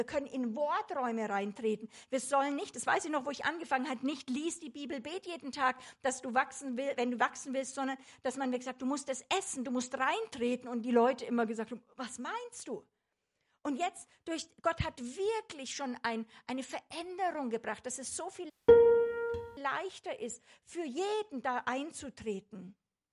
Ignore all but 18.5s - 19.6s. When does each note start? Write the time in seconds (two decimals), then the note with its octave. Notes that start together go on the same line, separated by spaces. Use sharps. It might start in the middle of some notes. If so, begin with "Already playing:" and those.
18.68 A#4